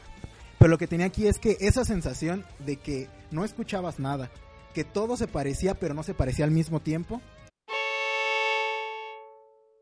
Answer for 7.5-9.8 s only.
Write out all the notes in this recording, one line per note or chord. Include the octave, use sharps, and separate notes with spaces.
A4 C#5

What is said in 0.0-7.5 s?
Pero lo que tenía aquí es que esa sensación de que no escuchabas nada, que todo se parecía pero no se parecía al mismo tiempo,